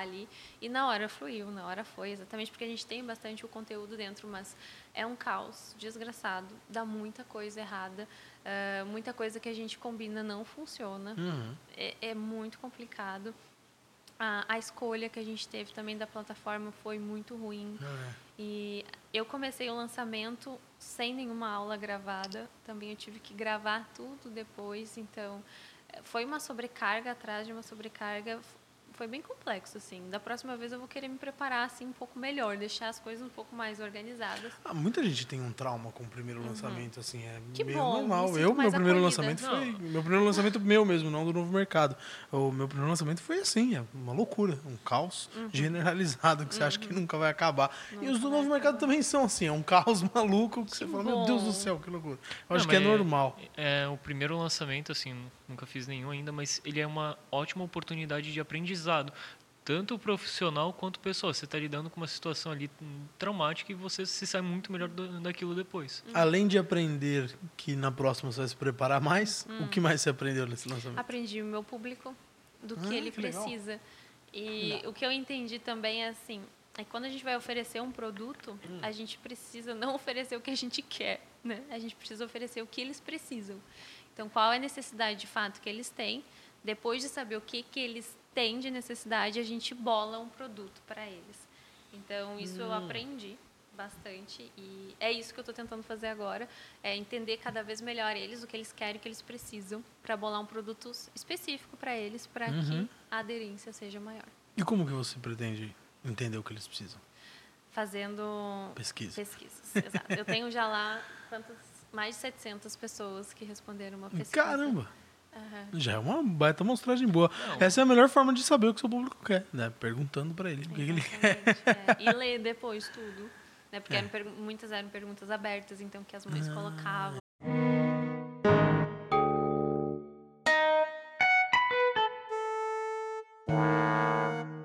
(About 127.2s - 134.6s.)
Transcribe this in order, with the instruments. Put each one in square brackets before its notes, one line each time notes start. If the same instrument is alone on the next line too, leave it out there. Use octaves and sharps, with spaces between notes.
[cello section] D#3 B3
[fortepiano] A1 G#3 [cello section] D#3
[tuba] D2 [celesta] G#4 G5 D#6
[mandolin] D#4
[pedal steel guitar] F#5
B5
B4
A4
[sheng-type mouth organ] A4
[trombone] A2 [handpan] D#3 [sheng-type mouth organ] A#3 F#5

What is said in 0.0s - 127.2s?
ali e na hora fluiu, na hora foi, exatamente porque a gente tem bastante o conteúdo dentro, mas é um caos desgraçado, dá muita coisa errada, ah, muita coisa que a gente combina não funciona, Uhum. é, é muito complicado. A, a escolha que a gente teve também da plataforma foi muito ruim. É. E eu comecei o lançamento sem nenhuma aula gravada. Também eu tive que gravar tudo depois. Então, eh, foi uma sobrecarga atrás de uma sobrecarga. Foi bem complexo, assim. Da próxima vez eu vou querer me preparar assim um pouco melhor, deixar as coisas um pouco mais organizadas. Ah, muita gente tem um trauma com o primeiro lançamento, assim, é Uhum. Que meio bom, me normal. sinto Eu, meu primeiro acolhida. lançamento foi. Não. Meu primeiro lançamento meu mesmo, não do novo mercado. O meu primeiro lançamento foi assim, é uma loucura, um caos generalizado que você acha que nunca vai acabar. e Uhum. Os do novo mercado acabar. também são assim, é um caos maluco que, você Que fala, meu Deus do bom. céu, que loucura. Eu Não, acho que é mas normal. É, o primeiro lançamento, assim, nunca fiz nenhum ainda, mas ele é uma ótima oportunidade de aprendizado. Tanto profissional quanto pessoal. Você está lidando com uma situação ali traumática e você se sai muito melhor do- daquilo depois. Além de aprender que na próxima você vai se preparar mais, o que mais você aprendeu nesse lançamento? Aprendi o meu público, do que Ah, ele que legal. precisa. E o que eu entendi também é assim, é que quando a gente vai oferecer um produto, Hum. a gente precisa não oferecer o que a gente quer, né? A gente precisa oferecer o que eles precisam. Então, qual é a necessidade de fato que eles têm? Depois de saber o que, que eles têm de necessidade, a gente bola um produto para eles. Então, isso Hum. eu aprendi bastante e é isso que eu estou tentando fazer agora, é entender cada vez melhor eles, o que eles querem, o que eles precisam, para bolar um produto específico para eles, para Uhum. que a aderência seja maior. E como que você pretende entender o que eles precisam? Fazendo Pesquisa. pesquisas. Exato. Eu tenho já lá quantas, mais de 700 pessoas que responderam uma pesquisa. Caramba! Já é uma baita amostragem boa. Essa é a melhor forma de saber o que o seu público quer, né? Perguntando pra ele o que, ele quer. É. E ler depois tudo. Né? Porque É. eram muitas eram perguntas abertas, então que as mães colocavam